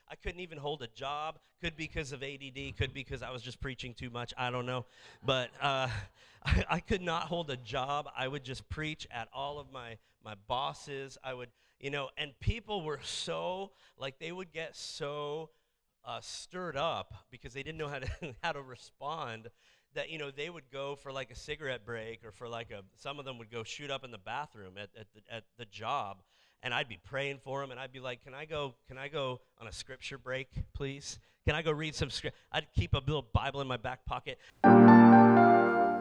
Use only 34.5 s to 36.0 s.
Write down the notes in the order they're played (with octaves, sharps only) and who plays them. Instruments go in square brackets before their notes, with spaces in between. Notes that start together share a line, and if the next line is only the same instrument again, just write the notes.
[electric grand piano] A#2 G3 A#3 D4 G5
A5
G5
F5